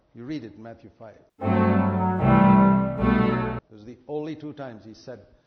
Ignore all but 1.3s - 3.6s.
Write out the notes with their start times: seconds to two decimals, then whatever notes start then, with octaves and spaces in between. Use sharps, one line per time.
1.41 G2 F#3 A3 C4
1.67 G3
1.94 F#3
2.19 C2 C3 E3 G3 A3
2.97 B1 B2 G3 A3
3.24 F#3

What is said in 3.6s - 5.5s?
Those are the only two times he said